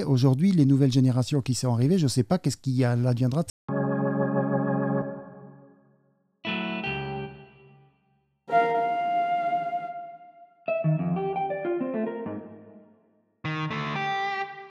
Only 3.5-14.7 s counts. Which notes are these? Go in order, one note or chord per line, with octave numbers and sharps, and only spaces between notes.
C#3 F#3 G#3 C#4
F#3 A3 E4
C#2 G4
A#4 F5
F5
E5
D#3
F2
G4
G5
D5
F4
C4
A3
A#4
G#2
D#3
D3 A3
G4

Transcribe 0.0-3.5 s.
Aujourd'hui, les nouvelles générations qui sont arrivées, je ne sais pas qu'est-ce qui adviendra de